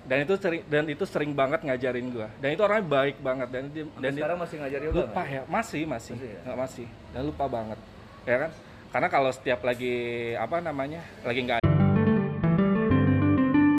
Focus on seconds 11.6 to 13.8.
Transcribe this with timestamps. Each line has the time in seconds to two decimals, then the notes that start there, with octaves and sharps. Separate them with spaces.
11.64 G2 D3 E3
11.80 G3
11.96 A3
12.07 A3
12.16 G3
12.44 E3
12.58 G3
12.75 A3
12.90 G2 D3 C4
13.07 C4
13.22 D4
13.38 C4
13.54 D4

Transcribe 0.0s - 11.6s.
dan itu sering dan itu sering banget ngajarin gua dan itu orangnya baik banget dan dia- dan dia- sekarang masih ngajar yoga lupa ya masih masih Masih ya? nggak masih dan lupa banget ya kan karena kalau setiap lagi apa namanya lagi nggak